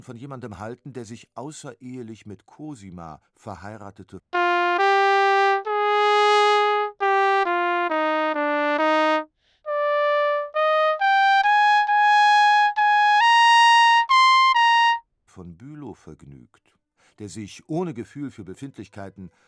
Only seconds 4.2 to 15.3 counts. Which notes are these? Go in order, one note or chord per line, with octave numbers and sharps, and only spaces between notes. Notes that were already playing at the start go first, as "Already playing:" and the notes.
F4
G4
G#4
G4
F4
D#4
D4
D#4
D5
D#5
G5
G#5
G#5
G#5
A#5
C6
A#5